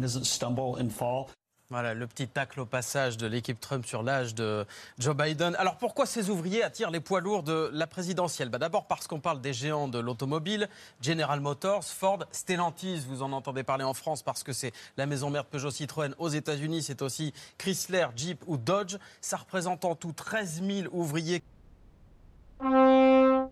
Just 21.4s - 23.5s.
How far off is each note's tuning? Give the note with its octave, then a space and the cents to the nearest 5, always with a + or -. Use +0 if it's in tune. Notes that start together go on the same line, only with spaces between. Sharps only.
C4 +10